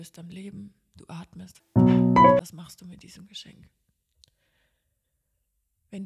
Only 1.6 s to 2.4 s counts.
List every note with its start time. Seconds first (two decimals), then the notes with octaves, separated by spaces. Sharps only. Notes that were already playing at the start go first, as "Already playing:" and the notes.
1.76 B2 F#3
2.16 B5
2.24 C#5